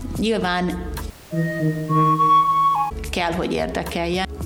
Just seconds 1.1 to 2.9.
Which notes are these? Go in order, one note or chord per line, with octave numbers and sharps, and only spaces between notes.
E3 D#5
D#3
D#3 C#6
C#6
C#6
G#5